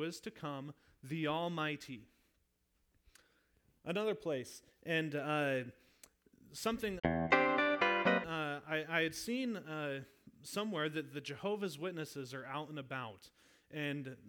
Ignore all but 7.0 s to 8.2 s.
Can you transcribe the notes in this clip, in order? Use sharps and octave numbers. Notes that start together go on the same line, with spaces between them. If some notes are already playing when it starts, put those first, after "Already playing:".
E2
C4 D4 G4 C5
D4 D5
G3 F4 B4
F#3 G3 A#3 C4 B4 D#5